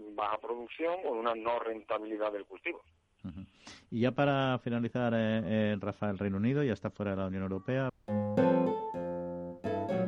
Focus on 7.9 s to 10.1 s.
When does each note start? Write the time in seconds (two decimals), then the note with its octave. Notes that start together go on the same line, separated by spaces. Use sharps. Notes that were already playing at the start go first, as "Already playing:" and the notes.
8.08 G#2
8.37 F3 G3 C4 A4 B4 C#5
8.66 A4
8.94 F2
9.64 G2 E4 A4
9.89 A#2 F#3 G3 C#5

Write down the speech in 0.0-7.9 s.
baja producción o una no rentabilidad del cultivo. Y ya para finalizar, eh, eh, Rafa, el Reino Unido ya está fuera de la Unión Europea,